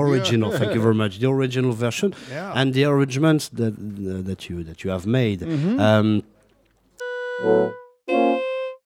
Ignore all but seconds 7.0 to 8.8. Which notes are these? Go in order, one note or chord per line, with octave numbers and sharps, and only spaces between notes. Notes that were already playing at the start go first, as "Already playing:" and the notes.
Already playing: B4
A2 F#3 B3 E4 A4
A#3 C#4 F4 C5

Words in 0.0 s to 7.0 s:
original. Thank you very much. The original version Yeah. and the arrangements that that you that you have made. Mhm. Um,